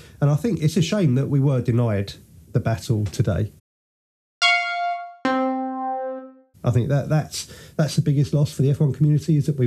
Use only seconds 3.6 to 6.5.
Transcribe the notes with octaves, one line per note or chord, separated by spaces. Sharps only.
F5 C#6
C4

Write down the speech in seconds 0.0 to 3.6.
And I think it's a shame that we were denied the battle today.